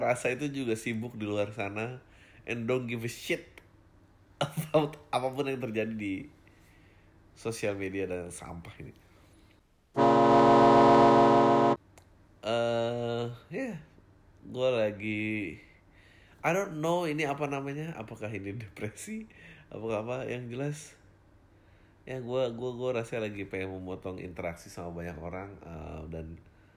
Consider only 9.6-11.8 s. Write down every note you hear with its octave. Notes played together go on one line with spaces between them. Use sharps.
A#2 C#3